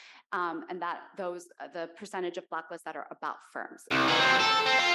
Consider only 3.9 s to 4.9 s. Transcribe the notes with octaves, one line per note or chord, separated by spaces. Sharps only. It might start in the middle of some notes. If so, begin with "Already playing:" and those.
C2
E3 D#4
F#3 C4
A4
C4
F5 C6